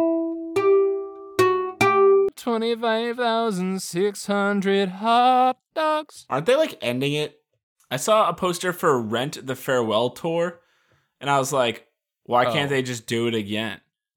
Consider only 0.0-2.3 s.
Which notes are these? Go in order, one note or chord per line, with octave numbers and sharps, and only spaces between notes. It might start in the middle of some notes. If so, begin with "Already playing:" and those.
Already playing: E4
G4
F#4
G4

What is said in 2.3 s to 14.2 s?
six hundred hot dogs. Aren't they like ending it? I saw a poster for Rent the Farewell Tour, and I was like, why can't Oh. they just do it again?